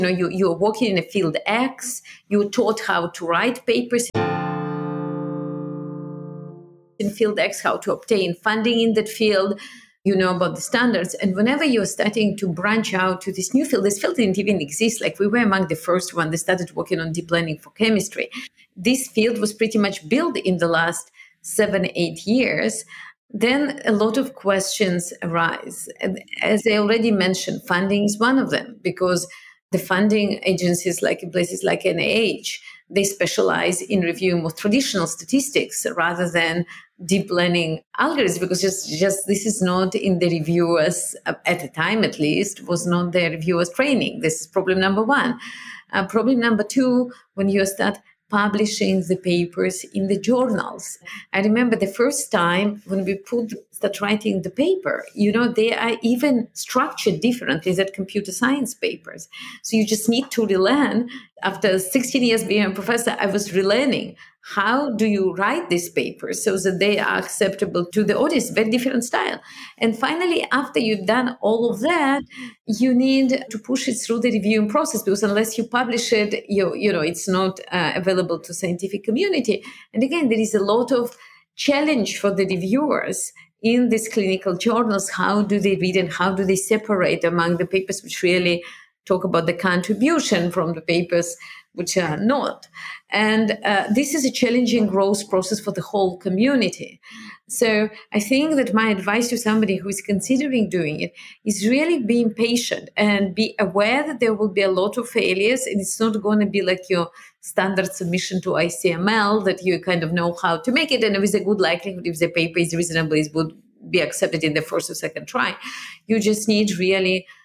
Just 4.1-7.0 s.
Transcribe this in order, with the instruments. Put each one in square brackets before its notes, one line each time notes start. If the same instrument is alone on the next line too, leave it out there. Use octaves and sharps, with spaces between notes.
[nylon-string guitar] D3 F3 C4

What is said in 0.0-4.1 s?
You know, you, you're working in a field X, you're taught how to write papers